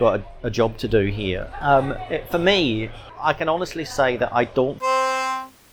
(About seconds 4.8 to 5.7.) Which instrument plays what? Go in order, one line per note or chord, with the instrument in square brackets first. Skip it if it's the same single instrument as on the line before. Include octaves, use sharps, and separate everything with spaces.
[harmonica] C4 C5